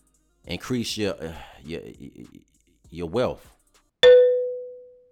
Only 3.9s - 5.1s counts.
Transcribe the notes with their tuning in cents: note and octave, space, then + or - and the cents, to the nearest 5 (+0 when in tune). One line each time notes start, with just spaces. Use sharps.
B4 +10